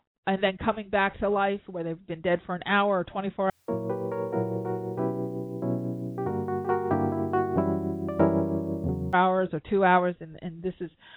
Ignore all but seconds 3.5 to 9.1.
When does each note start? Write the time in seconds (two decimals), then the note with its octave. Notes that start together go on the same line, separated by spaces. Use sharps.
3.68 A#2 F#3 A#3 E4 A#4 C#5
3.90 G4 B4
4.12 A#4 C#5
4.32 A#2 F#3 A#3 E4 F#4 A#4
4.65 F#4 A#4
4.97 B2 F#3 C#4 E4 G4 B4
5.62 B2 F#3 C#4 E4
6.18 G4
6.26 G2 D3 G3 A#3 F#4 A#4
6.48 F#4
6.65 G4
6.69 F#4 A#4
6.91 G2 D3 G3 A#3 E4 G4
7.12 E4
7.33 F#4
7.55 F#2 E3 G3 C#4 E4
8.09 D5
8.20 F#2 E3 G3 C#4 E4 A#4 C#5
8.84 E2 C#3 F#3